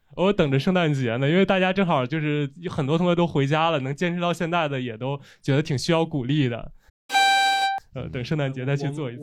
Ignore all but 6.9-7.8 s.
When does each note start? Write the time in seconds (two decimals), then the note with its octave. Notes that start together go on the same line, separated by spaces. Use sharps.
7.11 G5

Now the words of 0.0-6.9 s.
我等着圣诞节呢，因为大家正好就是有很多同学都回家了，能坚持到现在的也都觉得挺需要鼓励的。